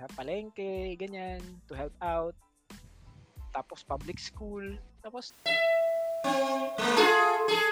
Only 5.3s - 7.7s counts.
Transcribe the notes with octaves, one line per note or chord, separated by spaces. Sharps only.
E5
C4
G#3 A#3
F4 G#4 A4
G#4 A4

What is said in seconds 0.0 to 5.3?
sa palengke, ganyan, to help out. Tapos public school, tapos